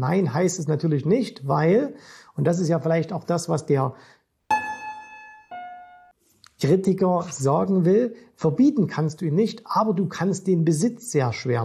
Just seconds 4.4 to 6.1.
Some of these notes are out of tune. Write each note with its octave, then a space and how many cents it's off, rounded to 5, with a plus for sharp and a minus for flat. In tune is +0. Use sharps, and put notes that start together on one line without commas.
A5 -45
F5 +45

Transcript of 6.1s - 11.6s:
Kritiker sagen will, verbieten kannst du ihn nicht, aber du kannst den Besitz sehr schwer